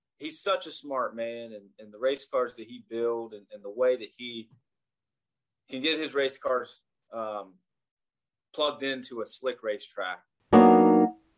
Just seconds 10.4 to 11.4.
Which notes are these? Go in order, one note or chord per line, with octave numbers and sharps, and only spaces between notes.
F#3 A#3 B3 D4 D#4 F#4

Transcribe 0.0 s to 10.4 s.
He's such a smart man, and, and the race cars that he built, and, and the way that he can get his race cars um, plugged into a slick racetrack,